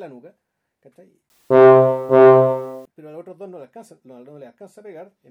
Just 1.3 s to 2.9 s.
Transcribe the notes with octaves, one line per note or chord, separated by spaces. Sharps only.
C3
C3